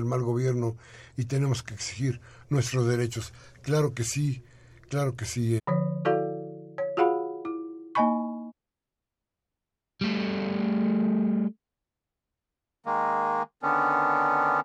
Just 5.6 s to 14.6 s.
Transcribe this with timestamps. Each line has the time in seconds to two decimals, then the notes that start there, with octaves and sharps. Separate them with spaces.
5.67 D3 F3 C#5
6.05 E4 F#4 A4 D5 F5
6.78 C#5
6.97 F4 F#4 G#4 F5 F#5 B5
7.45 E4
7.95 A#3 D#4 D#5 G#5 B5 C#6
10.01 G3 A3
12.86 D#3 G#3 A#3
13.63 D3 D#3 B3 C#4 D4